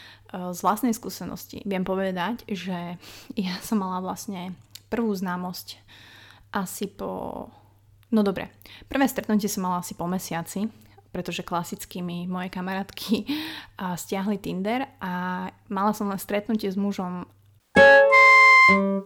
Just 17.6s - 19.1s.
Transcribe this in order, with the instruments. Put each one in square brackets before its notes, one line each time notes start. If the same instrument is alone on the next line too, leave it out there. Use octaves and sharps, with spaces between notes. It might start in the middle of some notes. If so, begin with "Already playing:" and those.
[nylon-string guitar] A4 C#5 [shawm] G#5
[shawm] C6
[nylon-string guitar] G3